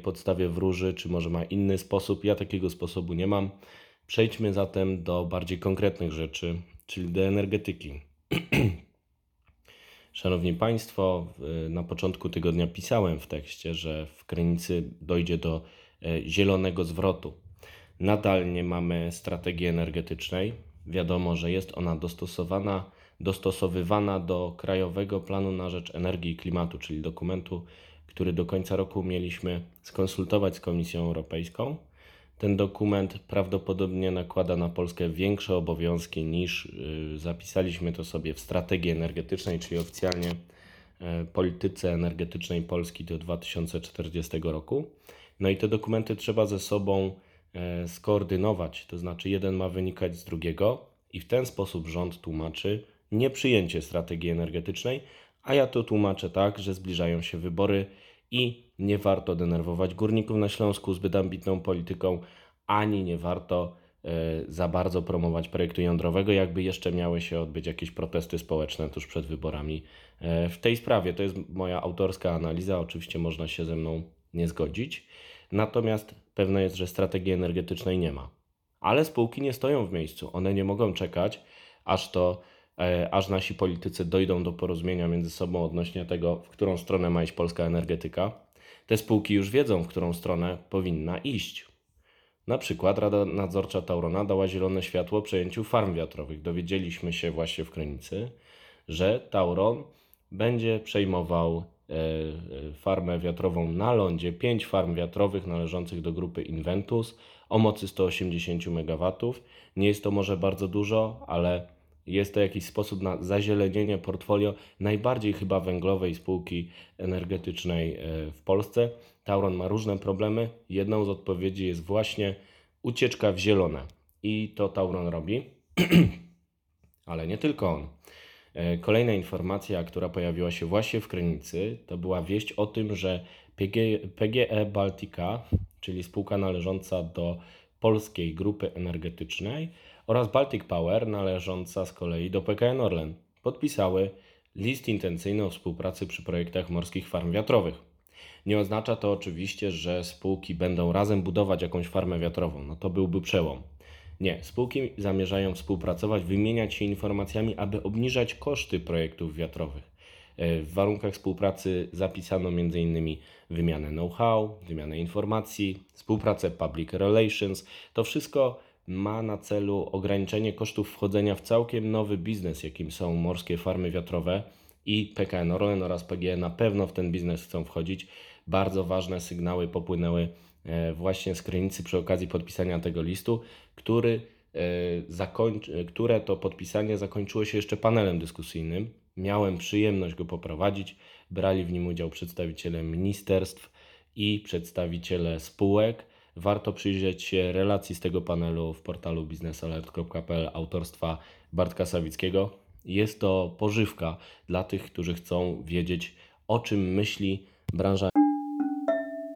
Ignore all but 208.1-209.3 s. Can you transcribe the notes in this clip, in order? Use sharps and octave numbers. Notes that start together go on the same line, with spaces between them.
D4
C#4
E5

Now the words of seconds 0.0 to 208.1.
podstawie wróży, czy może ma inny sposób. Ja takiego sposobu nie mam. Przejdźmy zatem do bardziej konkretnych rzeczy, czyli do energetyki. Szanowni Państwo, na początku tygodnia pisałem w tekście, że w Krynicy dojdzie do zielonego zwrotu. Nadal nie mamy strategii energetycznej. Wiadomo, że jest ona dostosowana, dostosowywana do Krajowego Planu na Rzecz Energii i Klimatu, czyli dokumentu, który do końca roku mieliśmy skonsultować z Komisją Europejską. Ten dokument prawdopodobnie nakłada na Polskę większe obowiązki niż y, zapisaliśmy to sobie w strategii energetycznej, czyli oficjalnie y, polityce energetycznej Polski do 2040 roku. No i te dokumenty trzeba ze sobą E, skoordynować, to znaczy jeden ma wynikać z drugiego i w ten sposób rząd tłumaczy nieprzyjęcie strategii energetycznej, a ja to tłumaczę tak, że zbliżają się wybory i nie warto denerwować górników na Śląsku zbyt ambitną polityką, ani nie warto e, za bardzo promować projektu jądrowego, jakby jeszcze miały się odbyć jakieś protesty społeczne tuż przed wyborami e, w tej sprawie. To jest moja autorska analiza, oczywiście można się ze mną nie zgodzić. Natomiast pewne jest, że strategii energetycznej nie ma. Ale spółki nie stoją w miejscu. One nie mogą czekać, aż to aż nasi politycy dojdą do porozumienia między sobą odnośnie tego, w którą stronę ma iść polska energetyka. Te spółki już wiedzą, w którą stronę powinna iść. Na przykład Rada Nadzorcza Taurona dała zielone światło przejęciu farm wiatrowych. Dowiedzieliśmy się właśnie w Krynicy, że Tauron będzie przejmował E, e, farmę wiatrową na lądzie, 5 farm wiatrowych należących do grupy Inventus o mocy 180 MW. Nie jest to może bardzo dużo, ale jest to jakiś sposób na zazielenienie portfolio najbardziej chyba węglowej spółki energetycznej e, w Polsce. Tauron ma różne problemy. Jedną z odpowiedzi jest właśnie ucieczka w zielone. I to Tauron robi. ale nie tylko on. E, kolejna informacja, która pojawiła się właśnie w Krynicy, to była wieść o tym, że PG, PGE Baltica, czyli spółka należąca do polskiej grupy energetycznej oraz Baltic Power, należąca z kolei do PKN Orlen, podpisały list intencyjny o współpracy przy projektach morskich farm wiatrowych. Nie oznacza to oczywiście, że spółki będą razem budować jakąś farmę wiatrową. No to byłby przełom. Nie, spółki zamierzają współpracować, wymieniać się informacjami, aby obniżać koszty projektów wiatrowych. E, w warunkach współpracy zapisano m.in. wymianę know-how, wymianę informacji, współpracę public relations. To wszystko ma na celu ograniczenie kosztów wchodzenia w całkiem nowy biznes, jakim są morskie farmy wiatrowe i PKN Orlen oraz PGE na pewno w ten biznes chcą wchodzić. Bardzo ważne sygnały popłynęły E, właśnie z Krynicy przy okazji podpisania tego listu, który e, które to podpisanie zakończyło się jeszcze panelem dyskusyjnym Miałem przyjemność go poprowadzić. Brali w nim udział przedstawiciele ministerstw i przedstawiciele spółek. Warto przyjrzeć się relacji z tego panelu w portalu biznesalert.pl autorstwa Bartka Sawickiego. Jest to pożywka dla tych, którzy chcą wiedzieć, o czym myśli branża